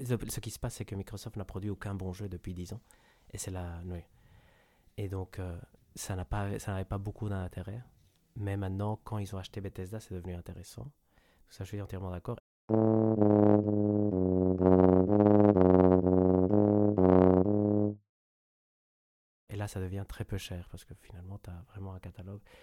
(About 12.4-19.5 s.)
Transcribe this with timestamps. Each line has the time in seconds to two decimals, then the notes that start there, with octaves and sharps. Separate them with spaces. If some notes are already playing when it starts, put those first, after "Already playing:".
12.70 A2
13.17 G#2
13.64 G#2
14.11 F#2
14.59 F#2
15.07 G#2
15.55 F#2
16.02 F#2
16.50 G#2
16.97 F#2
17.45 G#2